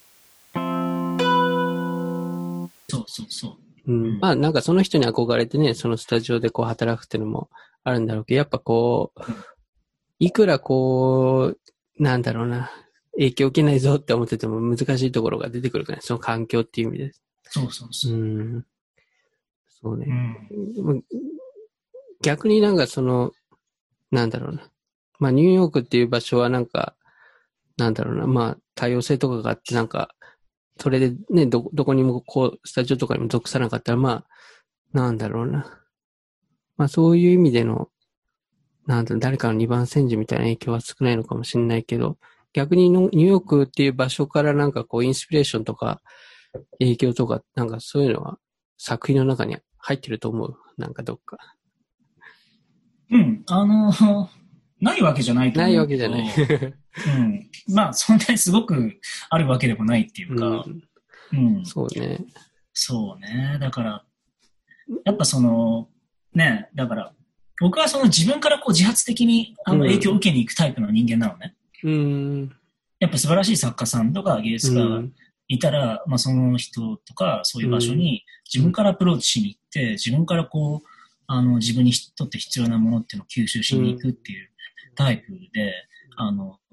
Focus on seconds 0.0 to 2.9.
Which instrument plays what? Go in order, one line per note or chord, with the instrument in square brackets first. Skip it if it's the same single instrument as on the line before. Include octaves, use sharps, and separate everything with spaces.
[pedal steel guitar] F3 C4 E5
[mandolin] B4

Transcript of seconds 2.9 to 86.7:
そうそうそう。うん。まあなんかその人に憧れてね、そのスタジオでこう働くっていうのもあるんだろうけど、やっぱこう、いくらこう、なんだろうな、影響を受けないぞって思ってても難しいところが出てくるからね、その環境っていう意味で。そうそうそうう。ん。そうねう。ん。逆になんかその、なんだろうな。まあニューヨークっていう場所はなんか、なんだろうな。まあ多様性とかがあってなんか、それでね、ど、どこにもこう、スタジオとかにも属さなかったらまあ、なんだろうな。まあそういう意味での、なんだろう、誰かの二番煎じみたいな影響は少ないのかもしれないけど、逆にのニューヨークっていう場所からなんかこう、インスピレーションとか、影響とか、なんかそういうのは作品の中に入ってると思う？なんかどっか。うん。あの、ないわけじゃないと思う。ないわけじゃない。うん。まあ、そんなにすごくあるわけでもないっていうか、うん、うん。そうね。そうね。だから、やっぱその、ね、だから、僕はその自分からこう自発的にあのうん影響を受けに行くタイプの人間なのね。うん。やっぱ素晴らしい作家さんとか芸術家。いたら、まあその人とかそういう場所に自分からアプローチしに行って、自分からこう、あの自分にとって必要なものっていうのを吸収しに行くっていうタイプで、あの、